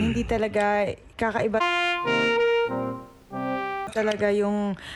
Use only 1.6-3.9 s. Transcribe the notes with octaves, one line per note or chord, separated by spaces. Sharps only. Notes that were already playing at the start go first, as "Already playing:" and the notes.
Already playing: F4
C3 D#3 A#3 A#4
A#4
A#2 G3 C4
C3 G3 C4 G4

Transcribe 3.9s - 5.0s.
talaga yung